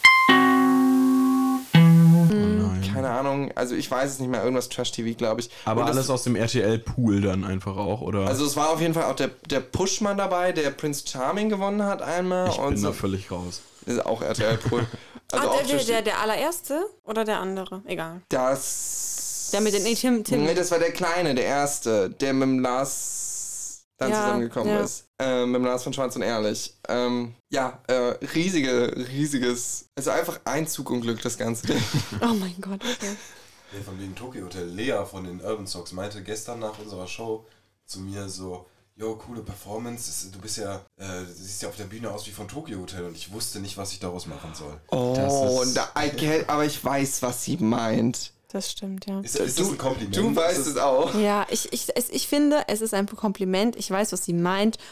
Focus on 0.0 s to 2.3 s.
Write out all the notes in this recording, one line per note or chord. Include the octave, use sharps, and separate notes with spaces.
C6
C4 F#4
E3